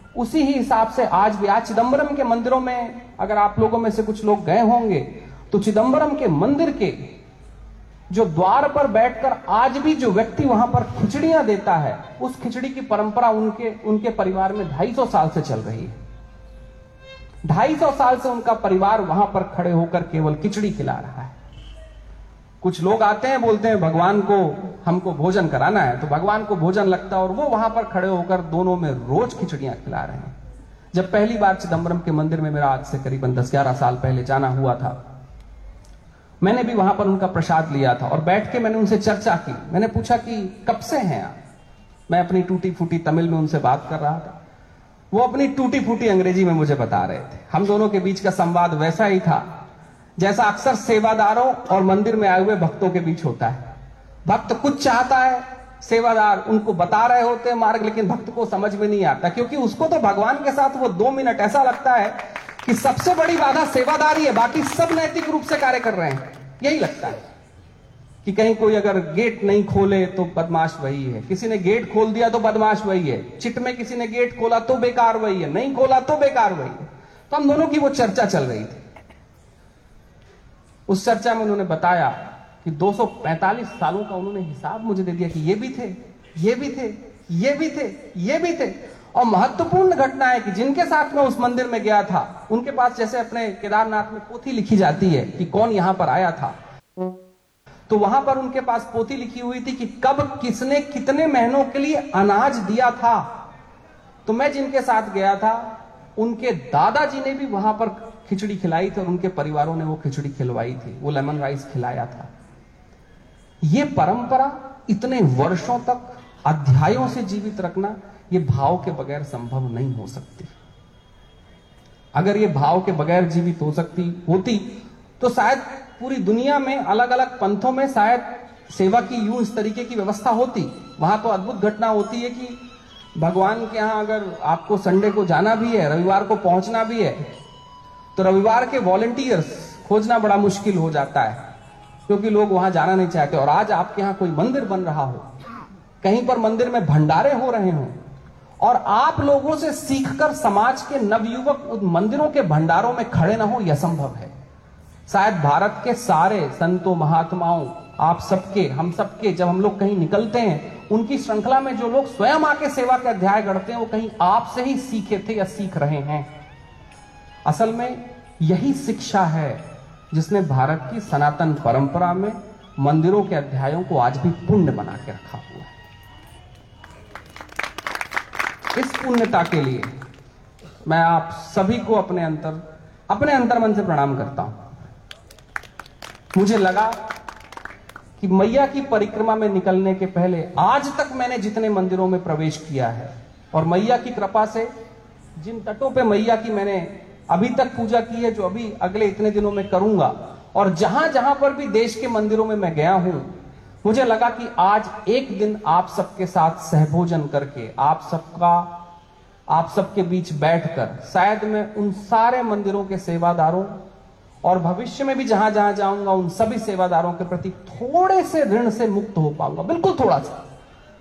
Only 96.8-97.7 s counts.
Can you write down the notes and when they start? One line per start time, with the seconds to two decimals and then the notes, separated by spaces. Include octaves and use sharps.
96.98 F#3